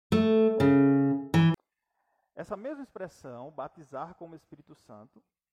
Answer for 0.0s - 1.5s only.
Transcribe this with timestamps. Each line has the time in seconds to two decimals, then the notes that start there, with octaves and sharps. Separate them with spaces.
0.12 A3
0.60 C#3
1.34 E3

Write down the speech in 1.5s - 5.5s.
Essa mesma expressão, batizar como Espírito Santo,